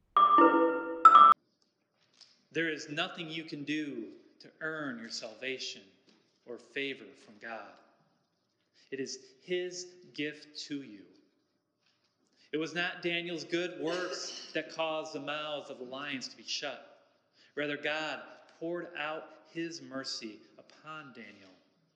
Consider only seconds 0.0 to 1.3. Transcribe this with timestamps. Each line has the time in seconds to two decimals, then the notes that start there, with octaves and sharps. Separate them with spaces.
0.17 D6
0.38 E4 B4
1.05 E6
1.15 D6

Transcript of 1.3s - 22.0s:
There is nothing you can do to earn your salvation or favor from God. It is His gift to you. It was not Daniel's good works that caused the mouths of the lions to be shut. Rather, God poured out His mercy upon Daniel,